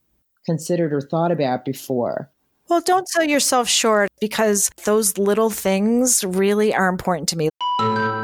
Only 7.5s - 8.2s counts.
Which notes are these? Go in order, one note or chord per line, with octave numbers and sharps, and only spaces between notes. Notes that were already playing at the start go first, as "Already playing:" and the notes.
B5
A2 E6
G6